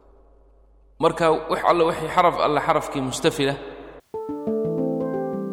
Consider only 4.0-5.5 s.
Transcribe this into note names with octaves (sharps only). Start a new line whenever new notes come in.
A4
D4
A3
E3
C4
C5
G4
G3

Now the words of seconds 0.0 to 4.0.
marka wax alle wixii xaraf alle xarafkii mustafila